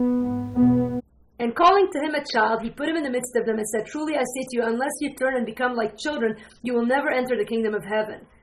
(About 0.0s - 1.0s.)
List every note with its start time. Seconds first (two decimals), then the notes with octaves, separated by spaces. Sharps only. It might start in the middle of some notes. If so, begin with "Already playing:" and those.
Already playing: B3
0.18 G#2
0.54 E2 B2 B3